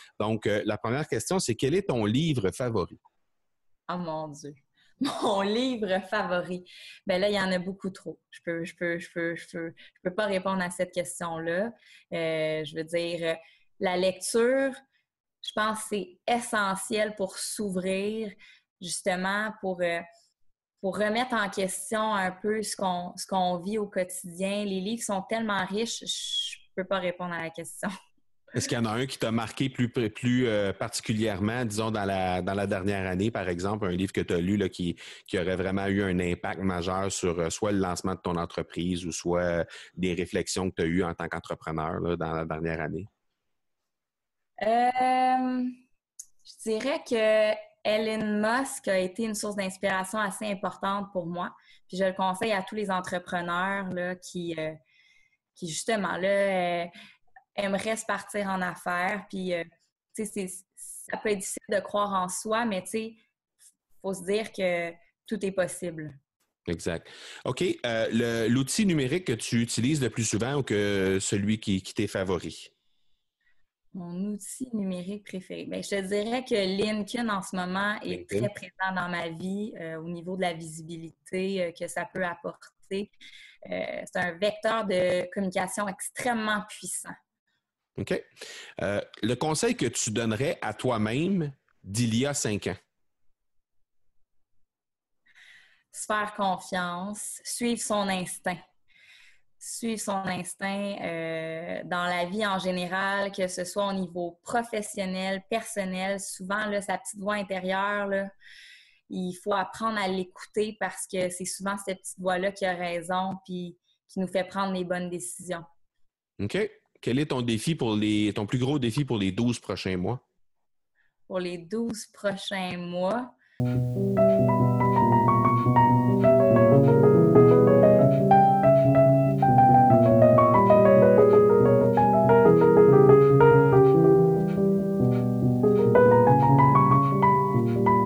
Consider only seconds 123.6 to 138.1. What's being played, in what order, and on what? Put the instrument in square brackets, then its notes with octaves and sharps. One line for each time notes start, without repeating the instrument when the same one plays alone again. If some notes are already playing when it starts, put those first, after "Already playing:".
Already playing: [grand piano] B2
B2
G3
G3 E5
B2
B5
B2
G3 B5
A#5
A#2
A#5
A#2
C#6
B2 C#6
B2
A#5
B2
G3
E5
G3
C#5
A#2
C#5
C#3 G#4
A#4
G3
G#4
E3
B2 G#4
B4
G3
C#5
G3
D#5
C#3 E5
G3
G5
G3
C#3 E5
C#3
E5
C#3
G3
G5
B2
G5
B2
G5
A#2 E5
C#5
A#2
D#5
A#2
C#6
G3 B5
D#5
G3
C#5
A#2
B4
G3 G#4
G#4
G3
A#4
B2
C#5
G3 A#4
G#5
G3
E5
B2
A#4
E3 G#4
A#4
G3
G#4
C#3
G4
C#3 G#4
C#3
A#4
C#3
C#3 G4
E3
G4
E3
G3
G3
G3
B2
G3
B2
G3 G#4
A#4
A#2
B4
A#2
A#5
C#3 G#5
A#5
C#3
B5
G3
C#6
C#3 C#6
G3
B5
G3
A#2
G3
B5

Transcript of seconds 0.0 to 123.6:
Donc la première question c'est quel est ton livre favori? Oh mon Dieu. mon livre favori. Ben là, il y en a beaucoup trop. Je peux, je peux, je peux, je peux, je peux pas répondre à cette question-là. Euh, je veux dire, la lecture, je pense que c'est essentiel pour s'ouvrir, justement, pour, euh, pour remettre en question un peu ce qu'on ce qu'on vit au quotidien. Les livres sont tellement riches, je peux pas répondre à la question. Est-ce qu'il y en a un qui t'a marqué plus, plus euh, particulièrement, disons, dans la, dans la dernière année, par exemple, un livre que tu as lu là, qui, qui aurait vraiment eu un impact majeur sur euh, soit le lancement de ton entreprise ou soit euh, des réflexions que tu as eues en tant qu'entrepreneur dans la dernière année? je dirais que Elon Musk a été une source d'inspiration assez importante pour moi. Puis je le conseille à tous les entrepreneurs là, qui, qui justement là aimerait se partir en affaires. Puis, euh, tu sais, ça peut être difficile de croire en soi, mais tu sais, faut se dire que tout est possible. Exact. OK. Euh, l'outil numérique que tu utilises le plus souvent ou que celui qui, qui t'est favori? Mon outil numérique préféré. Bien, je te dirais que LinkedIn en ce moment est très présent dans ma vie euh, au niveau de la visibilité que ça peut apporter. c'est un vecteur de communication extrêmement puissant. OK? Euh, le conseil que tu donnerais à toi-même d'il y a cinq ans? se faire confiance, suivre son instinct. Suivre son instinct euh, dans la vie en général, que ce soit au niveau professionnel, personnel, souvent là, sa petite voix intérieure, là, il faut apprendre à l'écouter parce que c'est souvent cette petite voix-là qui a raison puis qui nous fait prendre les bonnes décisions. OK? Quel est ton défi pour les ton plus gros défi pour les 12 prochains mois? Pour les 12 prochains mois,